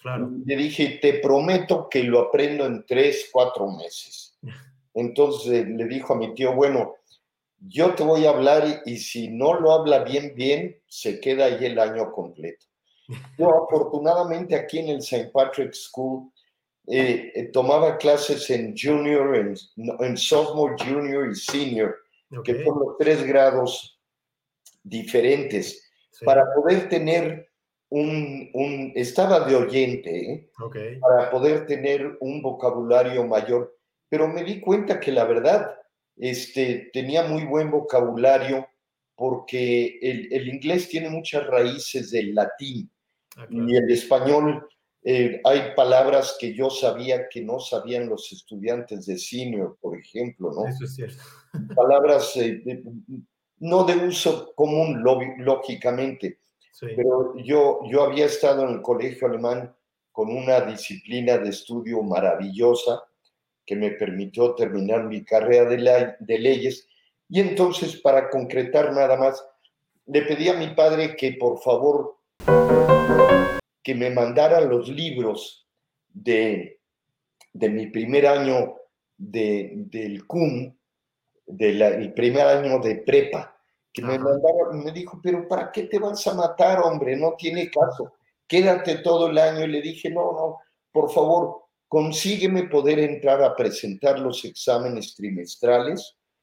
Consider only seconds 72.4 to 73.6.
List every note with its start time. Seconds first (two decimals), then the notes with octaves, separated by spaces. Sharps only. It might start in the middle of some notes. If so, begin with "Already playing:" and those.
72.48 D#2 B4
72.68 D#3 G3 B3
72.88 D#2 C5
73.08 D#3 G3 B3
73.19 C5
73.29 F#2 C#5